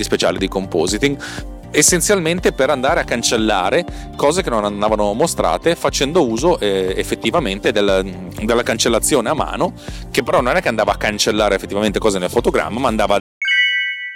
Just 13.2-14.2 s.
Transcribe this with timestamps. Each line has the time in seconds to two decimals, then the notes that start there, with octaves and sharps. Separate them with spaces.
13.42 C#7
13.45 G6
13.48 F#7
13.51 B6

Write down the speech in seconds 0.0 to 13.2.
speciali di compositing essenzialmente per andare a cancellare cose che non andavano mostrate facendo uso eh, effettivamente del, della cancellazione a mano che però non è che andava a cancellare effettivamente cose nel fotogramma ma andava a,